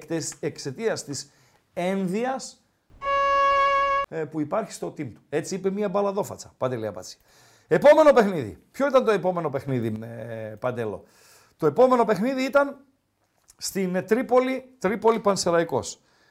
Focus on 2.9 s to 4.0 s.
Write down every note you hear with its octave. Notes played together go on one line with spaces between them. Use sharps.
C#5